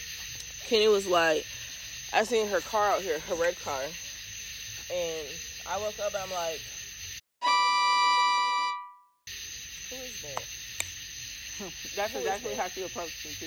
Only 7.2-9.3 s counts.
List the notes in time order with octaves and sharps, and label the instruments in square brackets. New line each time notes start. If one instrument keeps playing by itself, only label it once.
[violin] B5 D6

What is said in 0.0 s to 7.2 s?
Kenny was like, I seen her car out here, her red car, and I woke up and I'm like,